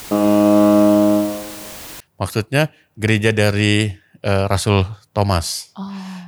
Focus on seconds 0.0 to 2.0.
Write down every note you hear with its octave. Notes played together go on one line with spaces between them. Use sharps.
G#2